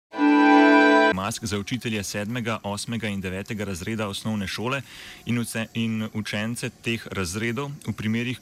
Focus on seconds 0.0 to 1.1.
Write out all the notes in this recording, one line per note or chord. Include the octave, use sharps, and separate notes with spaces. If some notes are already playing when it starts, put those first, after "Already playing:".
A3 D4 E4 B4 G5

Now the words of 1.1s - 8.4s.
mask za učitelje 7., 8. in 9. razreda osnovne šole in, uce, in učence teh razredov v primerih,